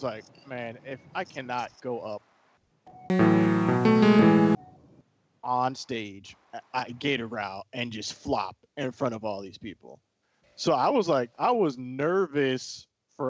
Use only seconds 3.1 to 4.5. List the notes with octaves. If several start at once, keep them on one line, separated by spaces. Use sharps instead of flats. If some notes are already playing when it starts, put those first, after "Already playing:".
Already playing: F#3
A2 E3
B2
A3
G#3
A2 E3 G#3